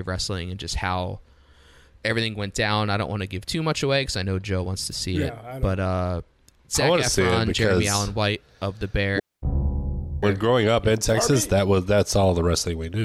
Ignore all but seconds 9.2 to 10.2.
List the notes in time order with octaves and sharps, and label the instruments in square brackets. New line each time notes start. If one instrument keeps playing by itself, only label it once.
[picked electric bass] D#1 C#2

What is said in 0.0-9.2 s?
of wrestling and just how everything went down. I don't want to give too much away because I know Joe wants to see Yeah, it, but uh, Zac wanna see it Efron, Jeremy Allen White of the Bear.